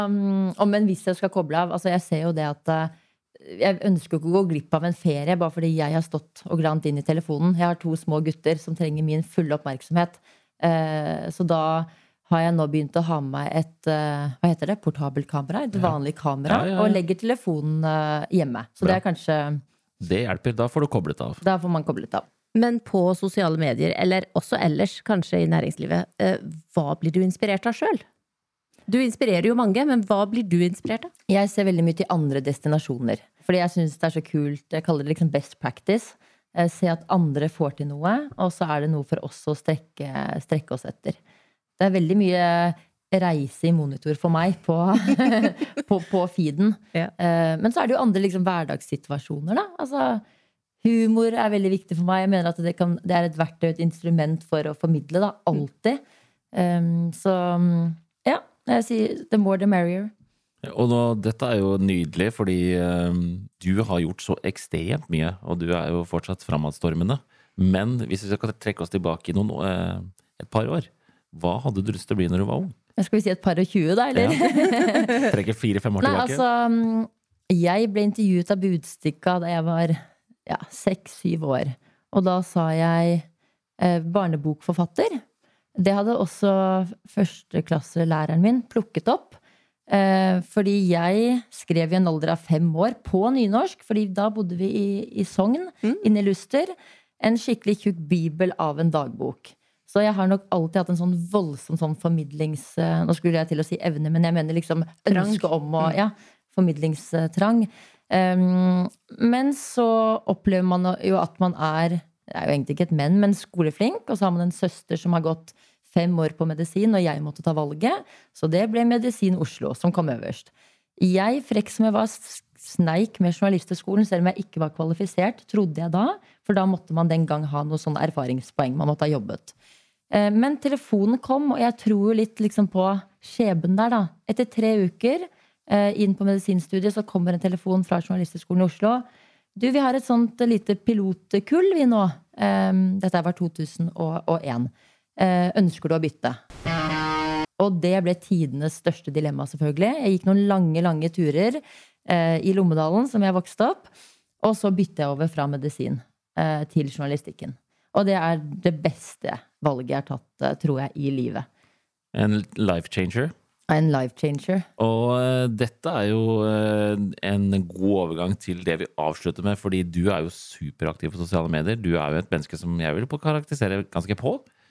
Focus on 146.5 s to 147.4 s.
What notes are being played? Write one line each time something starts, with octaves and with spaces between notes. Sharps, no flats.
E3
D#3
D#3